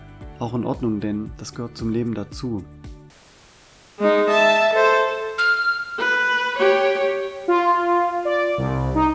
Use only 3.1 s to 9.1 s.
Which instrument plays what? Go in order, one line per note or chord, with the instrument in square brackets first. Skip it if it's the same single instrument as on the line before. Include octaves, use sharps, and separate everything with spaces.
[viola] G#3 D#4
E5 A5
A4 C5
[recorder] F6
[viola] B4
G4 C#5
[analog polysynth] F4
D5
C2
D#4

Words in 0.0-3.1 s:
auch in Ordnung, denn das gehört zum Leben dazu.